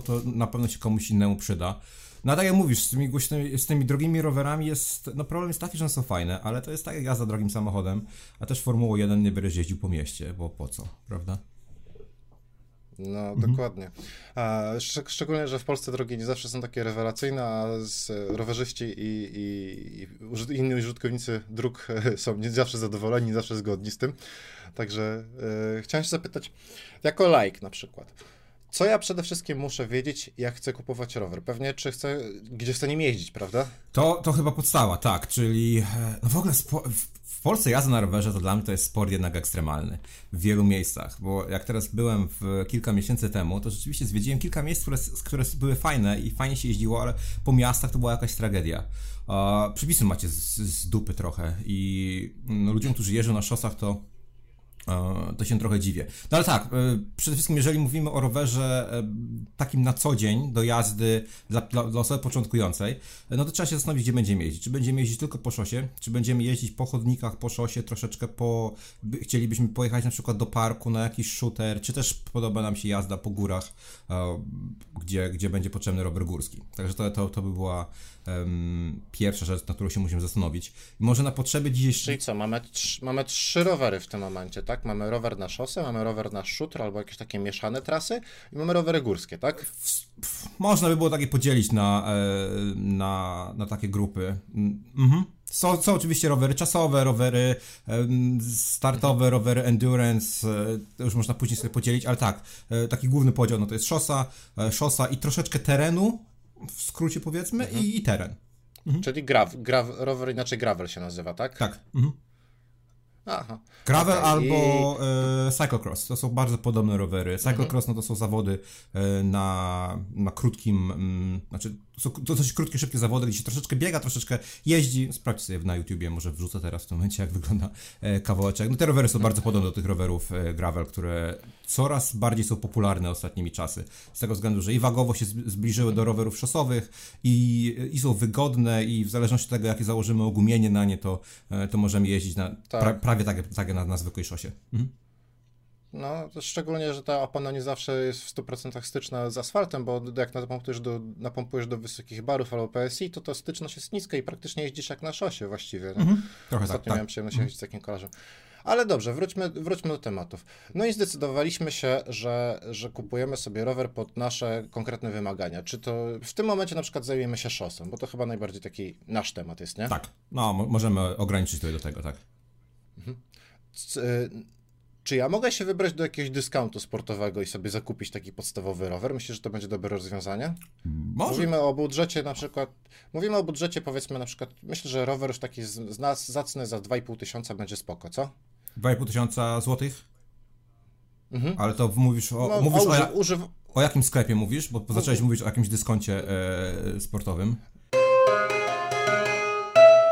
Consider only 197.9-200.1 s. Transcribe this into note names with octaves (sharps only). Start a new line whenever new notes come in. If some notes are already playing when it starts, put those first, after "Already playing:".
C5
G#3
G#4
F4
G#4
G#3
G#4
E5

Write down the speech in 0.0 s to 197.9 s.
to na pewno się komuś innemu przyda. No tak jak mówisz, z tymi, głośnymi, z tymi drogimi rowerami jest, no problem jest taki, że są fajne, ale to jest tak jak jazda drogim samochodem, a też Formułą 1 nie będziesz jeździł po mieście, bo po co, prawda? No, mhm. dokładnie. Szczególnie, że w Polsce drogi nie zawsze są takie rewelacyjne, a rowerzyści i, i, i inni użytkownicy dróg są nie zawsze zadowoleni, nie zawsze zgodni z tym. Także e, chciałem się zapytać, jako like na przykład, co ja przede wszystkim muszę wiedzieć, jak chcę kupować rower? Pewnie, czy chcę, gdzie chcę nim jeździć, prawda? To, to chyba podstawa, tak, czyli e, no w ogóle spo, w Polsce jazda na rowerze to dla mnie to jest sport jednak ekstremalny w wielu miejscach, bo jak teraz byłem w kilka miesięcy temu, to rzeczywiście zwiedziłem kilka miejsc, które, które były fajne i fajnie się jeździło, ale po miastach to była jakaś tragedia. Uh, przepisy macie z, z dupy trochę i no, ludziom, którzy jeżdżą na szosach, to to się trochę dziwię. No ale tak, e, przede wszystkim jeżeli mówimy o rowerze e, takim na co dzień do jazdy dla, dla, osoby początkującej, e, no to trzeba się zastanowić, gdzie będziemy jeździć. Czy będziemy jeździć tylko po szosie, czy będziemy jeździć po chodnikach, po szosie, troszeczkę po... Chcielibyśmy pojechać na przykład do parku na jakiś shooter, czy też podoba nam się jazda po górach, gdzie, gdzie będzie potrzebny rower górski. Także to, to, to by była um, pierwsza rzecz, na którą się musimy zastanowić. może na potrzeby dzisiejszej... Czyli co, mamy, trz mamy trzy rowery w tym momencie, tak? Mamy rower na szosę, mamy rower na szutr albo jakieś takie mieszane trasy i mamy rowery górskie, tak? Można by było takie podzielić na, e, na, na takie grupy. Mhm. Są, są oczywiście rowery czasowe, rowery startowe, rowery endurance, e, to już można później sobie podzielić, ale tak, e, taki główny podział no to jest szosa, szosa i troszeczkę terenu, w skrócie powiedzmy, mhm. i, i, teren. Mhm. Czyli grav, grav, rower inaczej gravel się nazywa, tak? Tak. Mhm. Aha. Gravel okay. albo e, cyclocross, to są bardzo podobne rowery. Cyclocross no to są zawody e, na, na krótkim, mm, znaczy są to dosyć krótkie, szybkie zawody, gdzie się troszeczkę biega, troszeczkę jeździ. Sprawdź sobie na YouTubie, może wrzucę teraz w tym momencie, jak wygląda e, kawałeczek. No te rowery są bardzo podobne do tych rowerów e, gravel, które coraz bardziej są popularne ostatnimi czasy. Z tego względu, że i wagowo się zbliżyły do rowerów szosowych i, i są wygodne i w zależności od tego, jakie założymy ogumienie na nie, to, e, to możemy jeździć na, tak. pra, prawie tak, tak jak na, na zwykłej szosie. Mhm. No, szczególnie, że ta opona nie zawsze jest w 100% styczna z asfaltem, bo jak napompujesz do, napompujesz do wysokich barów albo PSI, to ta styczność jest niska i praktycznie jeździsz jak na szosie właściwie. Mhm. Trochę Ostatnio tak, miałem tak. przyjemność mhm. jeździć z takim kolarzem. Ale dobrze, wróćmy, wróćmy do tematów. No i zdecydowaliśmy się, że, że kupujemy sobie rower pod nasze konkretne wymagania. Czy to w tym momencie na przykład zajmiemy się szosą, bo to chyba najbardziej taki nasz temat jest, nie? Tak, no możemy ograniczyć to do tego, tak. Mhm. C czy ja mogę się wybrać do jakiegoś dyskontu sportowego i sobie zakupić taki podstawowy rower? Myślę, że to będzie dobre rozwiązanie? Może. Mówimy o budżecie na przykład, mówimy o budżecie powiedzmy na przykład, myślę, że rower już taki z, nas zacny za 2,5 tysiąca będzie spoko, co? 2,5 tysiąca złotych? Mhm. Ale to mówisz o, no, mówisz o, używ... o, jakim sklepie mówisz? Bo zacząłeś mówić o jakimś dyskoncie e, sportowym.